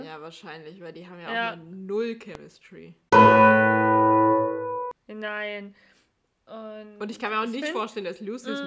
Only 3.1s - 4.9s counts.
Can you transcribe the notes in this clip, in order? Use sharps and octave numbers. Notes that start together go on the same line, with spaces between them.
A2 B4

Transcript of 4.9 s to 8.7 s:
Nein. Und, Und ich kann mir auch Ich nicht find- vorstellen, dass Lucius Mm.